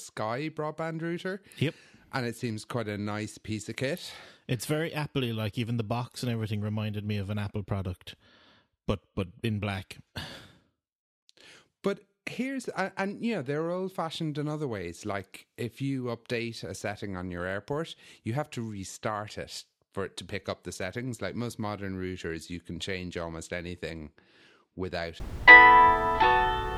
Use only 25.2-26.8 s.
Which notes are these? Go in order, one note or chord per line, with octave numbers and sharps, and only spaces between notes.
B3 E4 A4 B5
B3 F#4 A4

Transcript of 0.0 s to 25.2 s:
Sky broadband router. Yep. And it seems quite a nice piece of kit. It's very Apple like even the box and everything reminded me of an Apple product, but but in black. But here's and, and you know they're old fashioned in other ways. Like if you update a setting on your airport you have to restart it for it to pick up the settings. Like most modern routers you can change almost anything without